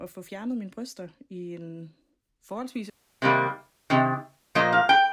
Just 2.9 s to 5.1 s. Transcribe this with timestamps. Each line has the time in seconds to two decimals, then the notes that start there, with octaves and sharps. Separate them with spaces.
3.22 C3 D#3 G3 A#3
3.90 C3 D#3
4.55 A#2 F3 A#3 D#5
4.73 F5
4.89 G5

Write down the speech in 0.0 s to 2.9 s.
at få fjernet mine bryster i en forholdsvis